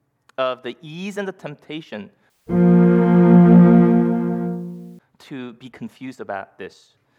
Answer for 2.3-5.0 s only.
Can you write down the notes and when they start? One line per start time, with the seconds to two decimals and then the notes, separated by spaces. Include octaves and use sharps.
2.50 F3 A#3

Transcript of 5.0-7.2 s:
to be confused about this.